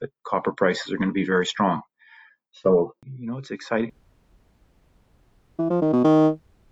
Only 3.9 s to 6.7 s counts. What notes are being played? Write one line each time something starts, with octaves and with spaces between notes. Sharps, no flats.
E3
F3
D#3
B2
D#3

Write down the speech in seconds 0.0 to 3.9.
that copper prices are going to be very strong. So you know it's exciting.